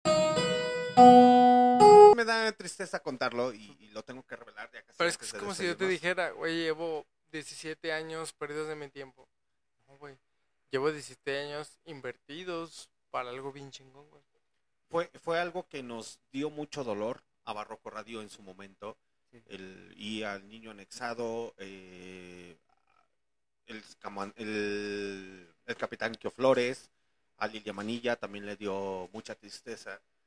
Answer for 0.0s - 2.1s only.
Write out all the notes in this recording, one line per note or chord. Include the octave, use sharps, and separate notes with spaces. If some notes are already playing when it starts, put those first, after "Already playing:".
D#4
B4
B3
G#4